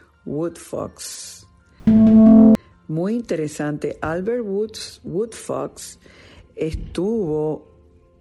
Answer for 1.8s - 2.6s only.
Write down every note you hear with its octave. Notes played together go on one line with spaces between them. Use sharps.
A3
A3
C4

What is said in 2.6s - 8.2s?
Muy interesante. Albert Woods, Woodfox estuvo